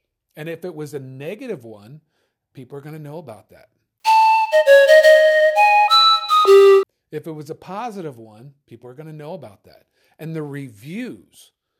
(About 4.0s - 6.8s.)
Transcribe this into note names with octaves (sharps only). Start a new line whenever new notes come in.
A5
D#5
C#5
D#5
D#5
G#5
E6
D#6
G4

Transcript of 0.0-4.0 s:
and if it was a negative one, people are going to know about that.